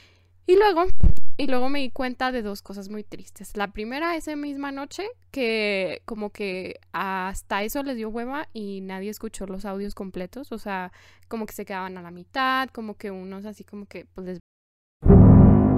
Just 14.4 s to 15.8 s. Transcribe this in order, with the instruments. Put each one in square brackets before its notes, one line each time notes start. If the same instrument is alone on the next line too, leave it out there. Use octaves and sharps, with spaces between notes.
[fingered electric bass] D#1 F#3 [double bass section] G#1 D2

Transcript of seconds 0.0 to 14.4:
Y luego, y luego me di cuenta de dos cosas muy tristes. La primera, esa misma noche, que como que hasta eso les dio hueva y nadie escuchó los audios completos. O sea, como que se quedaban a la mitad, como que unos así como que pues les